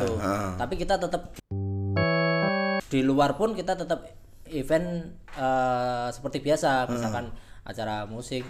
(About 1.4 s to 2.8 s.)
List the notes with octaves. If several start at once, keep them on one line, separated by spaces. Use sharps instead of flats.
G2
E3 C#5
G3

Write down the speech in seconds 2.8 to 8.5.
di luar pun kita tetap event eh, seperti biasa, misalkan acara musik